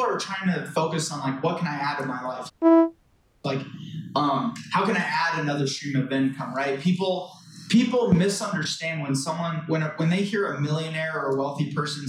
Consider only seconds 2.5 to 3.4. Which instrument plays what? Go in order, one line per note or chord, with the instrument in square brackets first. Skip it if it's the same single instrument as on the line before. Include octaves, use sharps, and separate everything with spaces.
[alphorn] E4